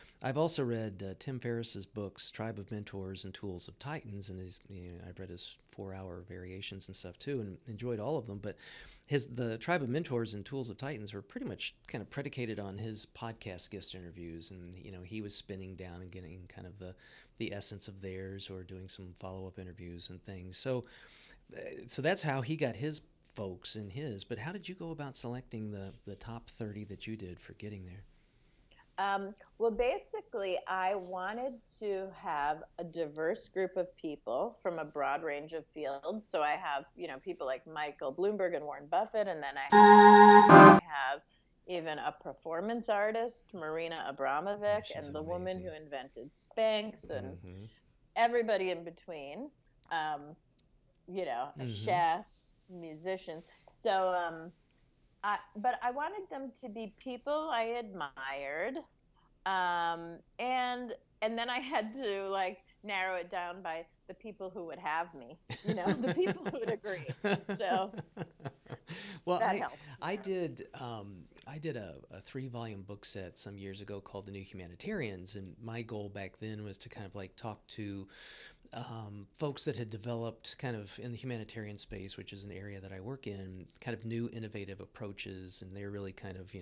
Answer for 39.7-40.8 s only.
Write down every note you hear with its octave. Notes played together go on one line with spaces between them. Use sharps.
G#3 A#5
D#3 F3 G3 C4 D4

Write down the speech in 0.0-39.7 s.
I've also read uh, Tim Ferriss's books, Tribe of Mentors and Tools of Titans, and his you know, I've read his four hour variations and stuff too, and enjoyed all of them. But his the tribe of mentors and tools of titans were pretty much kind of predicated on his podcast guest interviews. And you know he was spinning down and getting kind of the the essence of theirs or doing some follow-up interviews and things. So uh, so that's how he got his folks in his. But how did you go about selecting the the top 30 that you did for getting there um, well, basically, I wanted to have a diverse group of people from a broad range of fields. So I have, you know, people like Michael Bloomberg and Warren Buffett, and then I